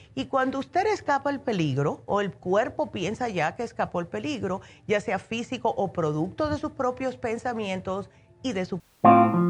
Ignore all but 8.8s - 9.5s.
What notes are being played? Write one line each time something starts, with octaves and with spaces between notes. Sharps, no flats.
A2 C4 F4
F3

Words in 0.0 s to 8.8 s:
Y cuando usted escapa el peligro, o el cuerpo piensa ya que escapó el peligro, ya sea físico o producto de sus propios pensamientos y de sus